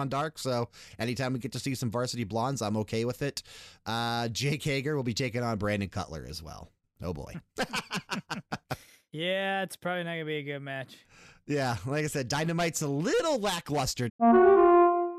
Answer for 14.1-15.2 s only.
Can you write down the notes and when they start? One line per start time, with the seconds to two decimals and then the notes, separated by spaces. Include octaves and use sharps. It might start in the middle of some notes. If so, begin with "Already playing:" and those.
14.21 A#3
14.33 F#4
14.44 G4
14.56 F4